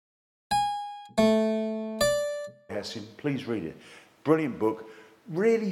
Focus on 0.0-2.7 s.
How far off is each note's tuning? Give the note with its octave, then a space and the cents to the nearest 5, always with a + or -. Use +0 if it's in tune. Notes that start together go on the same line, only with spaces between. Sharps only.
G#5 -20
A3 -5
D5 -5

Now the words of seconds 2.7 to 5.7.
Hession, please read it. Brilliant book, really